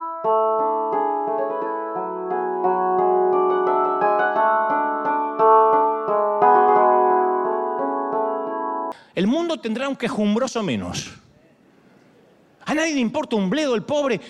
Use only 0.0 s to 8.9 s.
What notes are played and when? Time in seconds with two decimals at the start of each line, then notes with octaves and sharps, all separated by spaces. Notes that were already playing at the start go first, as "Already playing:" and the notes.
Already playing: E4
0.24 A3
0.59 D4
0.92 D4 G#4
1.27 A3
1.38 C#5
1.50 B4
1.61 E4 A4
1.95 F#3
2.30 B3 G#4
2.64 F#3 F#4
2.98 G#3 G#4
3.33 D4 D5
3.50 F#5
3.67 D4 E5
3.85 E5
4.01 G#3 G#5
4.19 F#5
4.36 A3 A4
4.70 D4
5.05 D4
5.39 A3
5.73 D4
6.08 G#3
6.42 B3 G#4
6.55 F#4
6.68 G#4
6.76 G#3
7.10 E4
7.45 A3
7.79 C#4
8.12 A3
8.47 E4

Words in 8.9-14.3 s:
el mundo tendrá un quejumbroso menos. A nadie le importa un bledo, el pobre.